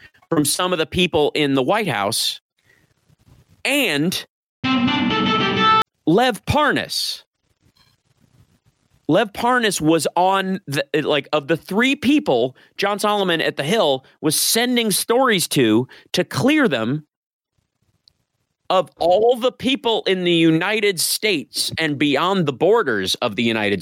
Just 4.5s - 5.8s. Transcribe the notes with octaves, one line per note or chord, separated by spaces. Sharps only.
C4
D4
A4
A4
G4
A4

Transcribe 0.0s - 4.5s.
from some of the people in the White House and